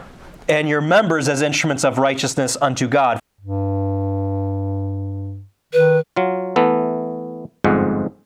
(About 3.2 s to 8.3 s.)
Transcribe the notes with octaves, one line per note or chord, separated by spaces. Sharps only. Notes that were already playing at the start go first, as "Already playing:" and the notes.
G2
D#3 B4
F#3 F4
E3 A3 B3 A4
G1 F2 G#2 G#3 F#5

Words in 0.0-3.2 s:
And your members as instruments of righteousness unto God.